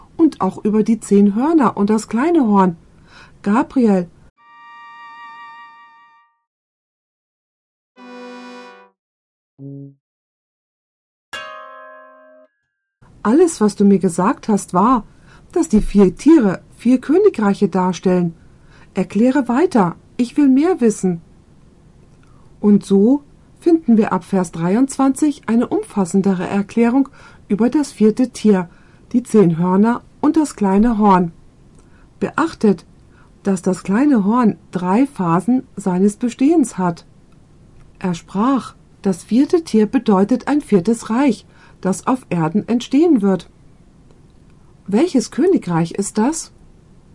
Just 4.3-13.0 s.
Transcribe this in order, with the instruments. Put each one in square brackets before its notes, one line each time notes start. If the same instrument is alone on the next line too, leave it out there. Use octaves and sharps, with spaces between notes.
[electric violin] A#5 D6
[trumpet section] G3 F#4 B4 [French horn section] B3
[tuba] C#3
[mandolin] C4 C#5 D#5 [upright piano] G6 G#6 F7